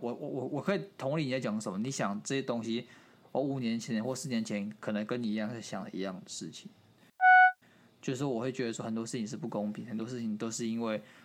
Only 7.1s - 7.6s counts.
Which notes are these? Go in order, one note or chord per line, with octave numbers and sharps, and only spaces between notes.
F#5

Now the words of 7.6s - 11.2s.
就是我会觉得说很多事情是不公平，很多事情都是因为